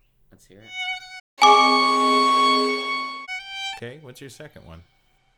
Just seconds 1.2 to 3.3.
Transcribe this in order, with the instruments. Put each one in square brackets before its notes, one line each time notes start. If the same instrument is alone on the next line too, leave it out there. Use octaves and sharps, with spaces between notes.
[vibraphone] C4 G#4 D#5 [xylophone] G#5 D6 [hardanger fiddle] C#6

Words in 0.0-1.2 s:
Let's hear it.